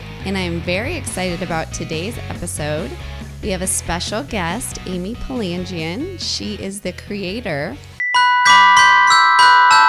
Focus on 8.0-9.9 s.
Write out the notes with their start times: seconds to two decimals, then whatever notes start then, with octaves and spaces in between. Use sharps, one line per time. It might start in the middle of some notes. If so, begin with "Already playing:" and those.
Already playing: B6
8.14 B5 F#6
8.45 B5 D6 G6 B6
8.77 C6 G6 B6
9.07 C6 E6 G6
9.39 B5 F#6 G6
9.71 A5 E6 G6